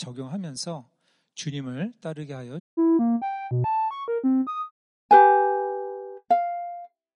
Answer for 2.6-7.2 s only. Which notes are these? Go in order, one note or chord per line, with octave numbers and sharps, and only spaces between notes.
E4
A#3
G5
B2
A5
C#6
A#4
C4
D#6
G4 B4 G#5
F5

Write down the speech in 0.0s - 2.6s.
적용하면서 주님을 따르게 하여